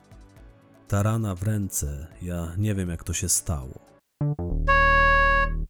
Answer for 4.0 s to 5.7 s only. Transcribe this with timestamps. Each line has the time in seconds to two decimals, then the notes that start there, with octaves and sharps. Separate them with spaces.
4.21 D3
4.39 F2
4.50 D#1
4.68 C#5